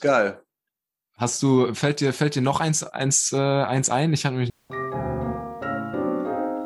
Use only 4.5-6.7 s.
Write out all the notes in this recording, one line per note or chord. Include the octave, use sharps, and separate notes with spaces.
C3 D6 A#6
E1 D2 C4 G#5
A#3
A2 C#3 C#5 E6 F6 A#6
F#3 B3 C4 D4 D5
C4 D#4 G#4 F5